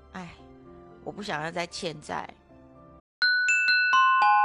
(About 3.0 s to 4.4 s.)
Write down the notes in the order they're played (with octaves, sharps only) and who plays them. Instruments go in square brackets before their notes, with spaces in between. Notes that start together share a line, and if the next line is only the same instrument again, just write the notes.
[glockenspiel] F#6
E7
F#6
C6
G#5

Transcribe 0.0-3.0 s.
哎，我不想要再欠债，